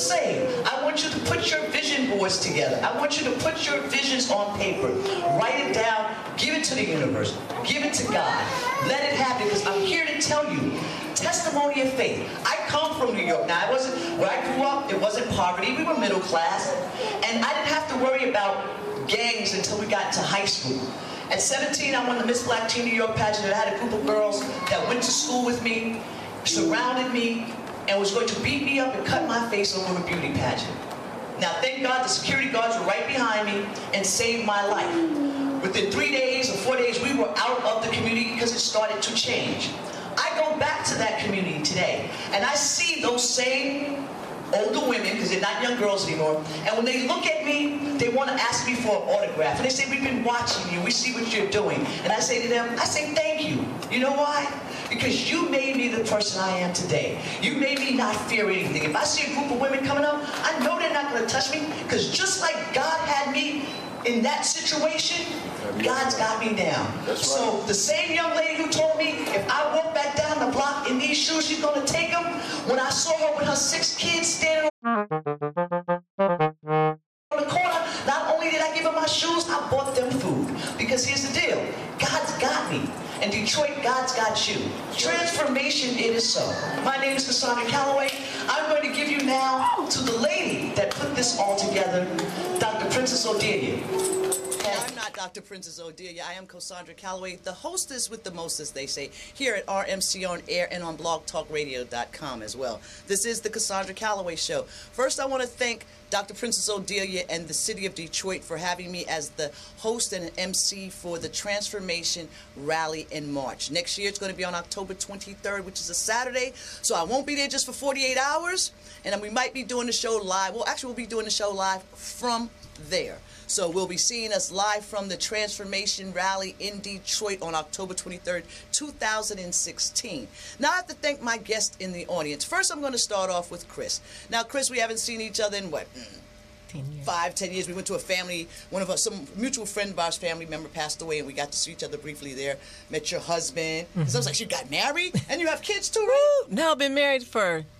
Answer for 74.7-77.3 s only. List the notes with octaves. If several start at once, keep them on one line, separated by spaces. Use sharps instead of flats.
A#3
G#3
D#3
D3
D3
F3
F3
F3
G3
F3
D#3
D#3